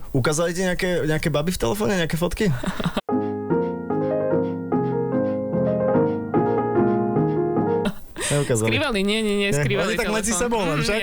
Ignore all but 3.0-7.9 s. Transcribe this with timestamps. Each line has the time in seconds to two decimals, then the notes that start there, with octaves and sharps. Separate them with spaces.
3.09 G#2 G#3 C4 G#4
3.49 F2 F3 A#3 A#4
3.90 G#2 D#3 C4 G#4
4.01 C5
4.11 D#5
4.20 C5
4.30 G#2 F3 C4 A#4
4.71 C2 C3 F3 A#3 G#4
4.92 A#4
5.12 G#2 G#3 C4 C5
5.53 F2 C3 G#3 C5
5.66 D#5
5.80 C5
5.88 G#4
5.93 G#1 G#2 D#3 A#3 A#4
6.34 A#1 A#2 F3 G#4
6.46 A#4
6.58 G#4
6.74 C2 A#2 G#3 F4
7.15 D#2 D#3 A#3 G#4
7.36 F4
7.56 G#2 F3 A#3 G#4
7.66 A#4